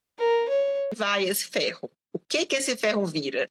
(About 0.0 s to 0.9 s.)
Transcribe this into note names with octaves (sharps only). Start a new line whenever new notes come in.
A#4
C#5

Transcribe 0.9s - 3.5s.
vai esse ferro. O que que esse ferro vira?